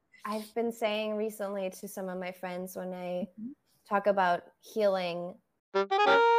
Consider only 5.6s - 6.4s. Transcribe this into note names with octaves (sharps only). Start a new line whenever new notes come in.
G3
G4
G#4
C#4 G4 A#4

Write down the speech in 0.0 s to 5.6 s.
I've been saying recently to some of my friends when I mm-hmm. talk about healing